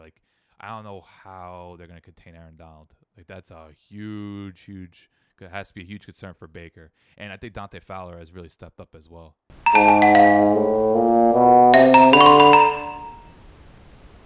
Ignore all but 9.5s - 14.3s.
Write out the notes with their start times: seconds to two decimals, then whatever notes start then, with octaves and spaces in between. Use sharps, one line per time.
9.66 A#5
9.75 G#2 A5
9.88 G#5
10.02 F#5
10.15 F5
10.55 A2
10.94 A#2
11.34 B2
11.73 C3 E5
11.94 A#5
12.13 D3 B5
12.21 C#6
12.26 C6
12.40 B5
12.53 A#5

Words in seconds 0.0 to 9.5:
Like I don't know how they're going to contain Aaron Donald. Like that's a huge, huge. Has to be a huge concern for Baker, and I think Dante Fowler has really stepped up as well.